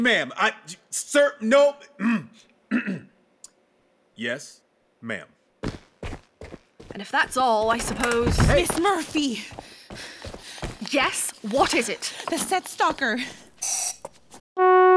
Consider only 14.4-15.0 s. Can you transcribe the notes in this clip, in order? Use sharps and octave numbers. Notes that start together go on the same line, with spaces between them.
F#4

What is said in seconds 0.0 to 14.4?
ma'am. I, sir, no. yes, ma'am. And if that's all, I suppose. Miss Murphy, Yes, what is it? the set stalker,